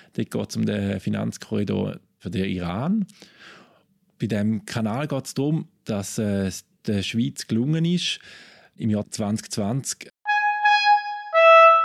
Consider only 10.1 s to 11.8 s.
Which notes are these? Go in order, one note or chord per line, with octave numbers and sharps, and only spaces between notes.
G#5
G#5
E5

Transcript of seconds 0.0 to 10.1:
Dort geht es um den Finanzkorridor für den Iran. Bei diesem Kanal geht es darum, dass äh, es der Schweiz gelungen ist, im Jahr 2020